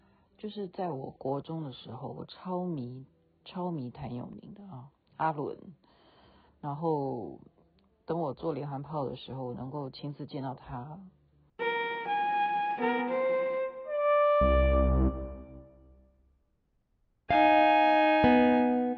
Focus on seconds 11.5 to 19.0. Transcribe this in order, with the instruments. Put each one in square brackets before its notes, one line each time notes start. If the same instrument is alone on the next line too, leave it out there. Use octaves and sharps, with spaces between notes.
[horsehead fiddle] A#4
G#5
B3 A#4
C5
[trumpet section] D5
[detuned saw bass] C2
[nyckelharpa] D#4 G#5 [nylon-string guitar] F5
[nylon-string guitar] B3